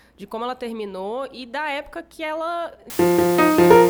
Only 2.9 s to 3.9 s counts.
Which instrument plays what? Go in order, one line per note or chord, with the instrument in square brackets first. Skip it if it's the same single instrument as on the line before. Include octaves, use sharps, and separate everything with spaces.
[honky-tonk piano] F3
F3
D#4
F3
[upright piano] A#4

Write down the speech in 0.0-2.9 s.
de como ela terminou e da época que ela,